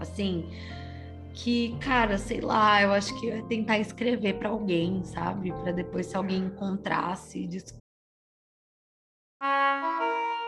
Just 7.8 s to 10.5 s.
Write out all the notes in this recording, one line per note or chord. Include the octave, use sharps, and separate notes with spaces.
C#4
E4
A#4